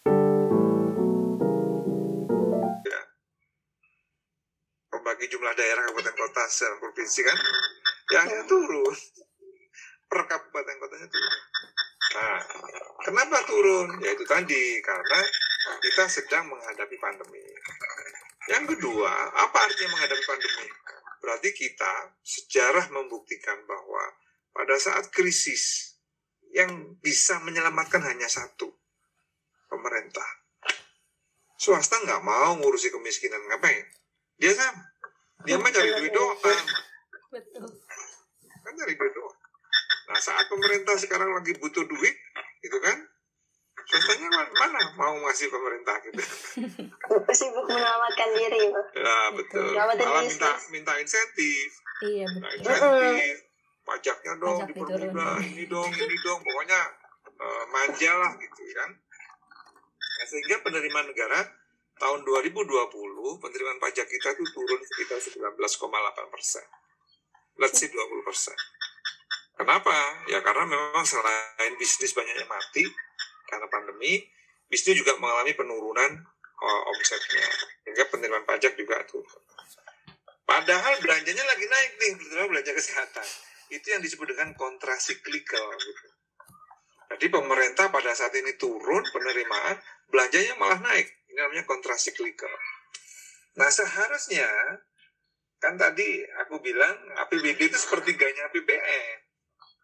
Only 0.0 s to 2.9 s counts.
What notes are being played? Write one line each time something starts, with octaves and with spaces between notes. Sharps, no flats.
D3 G3 G4 A4
A2 E3 G3
B2 F#3 A3
C#3 E3 G3 G#4 A#4
C#3 E3 G3
A#2 F#3 A3 G#4 A#4
A4 B4
D5 E5
F5 G5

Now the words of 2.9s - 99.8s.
ya. Pembagi jumlah daerah kabupaten kota dan provinsi kan, ya hanya turun. Per kabupaten kotanya turun. Nah, kenapa turun? Ya itu tadi, karena kita sedang menghadapi pandemi. Yang kedua, apa artinya menghadapi pandemi? Berarti kita sejarah membuktikan bahwa pada saat krisis yang bisa menyelamatkan hanya satu, pemerintah swasta nggak mau ngurusi kemiskinan ngapain dia sama dia mah cari duit doang betul. Kan cari duit doang. Nah saat pemerintah sekarang lagi butuh duit gitu kan? Swastanya mana mau ngasih pemerintah gitu. Sibuk menyelamatkan diri ya betul. Malah minta minta insentif. Iya betul. insentif. Pajaknya dong Pajak dipermudah ini dong ini dong. Pokoknya uh, manja lah gitu kan. Nah, sehingga penerimaan negara tahun 2020 penerimaan pajak kita itu turun sekitar 19,8 persen. Let's say 20 persen. Kenapa? Ya karena memang selain bisnis banyak yang mati karena pandemi, bisnis juga mengalami penurunan uh, omsetnya. Sehingga penerimaan pajak juga turun. Padahal belanjanya lagi naik nih, terutama belanja kesehatan. Itu yang disebut dengan kontrasiklikal gitu. Jadi pemerintah pada saat ini turun penerimaan, belanjanya malah naik. Ini namanya kontrasiklikal. Nah seharusnya kan tadi aku bilang APBD itu sepertiganya APBN.